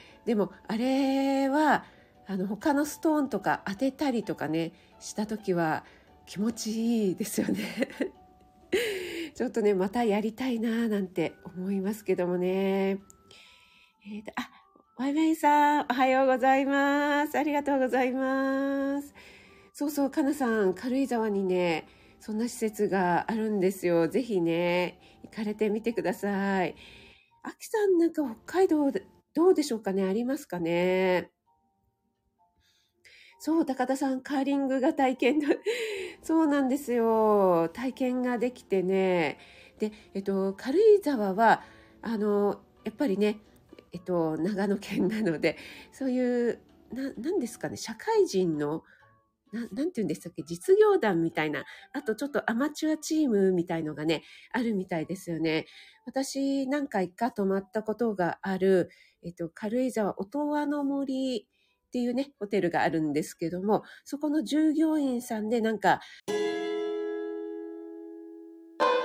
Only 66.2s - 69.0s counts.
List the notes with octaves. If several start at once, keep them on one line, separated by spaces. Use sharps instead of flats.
E4 G#4 F5
B4 C5 D5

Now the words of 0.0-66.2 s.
でもあれは、あの、他のストーンとか当てたりとかね、した時は気持ちいいですよね。ちょっとね、またやりたいななんて思いますけどもね。えーと、あ、ワイワイさん、おはようございます。ありがとうございます。そうそう、かなさん、軽井沢にね、そんな施設があるんですよ。ぜひね、行かれてみてください。あきさん、なんか北海道、どうでしょうかね？ありますかね？そう、高田さん、カーリングが体験の、そうなんですよ。体験ができてね。で、えっと、軽井沢は、あの、やっぱりね、えっと、長野県なので、そういう、な、なんですかね、社会人の、ななんて言うんでしたっけ、実業団みたいな、あとちょっとアマチュアチームみたいのがね、あるみたいですよね。私何回か泊まったことがある、えっと、軽井沢音羽の森っていうね、ホテルがあるんですけども、そこの従業員さんでなんか、